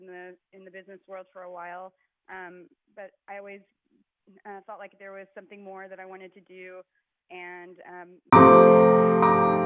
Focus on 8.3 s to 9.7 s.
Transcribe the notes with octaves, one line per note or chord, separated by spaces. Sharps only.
C3 F3 A3 C4 A#5 D6
A#5 D6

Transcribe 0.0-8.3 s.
in the in the business world for a while. Um, but I always uh, felt like there was something more that I wanted to do. And um,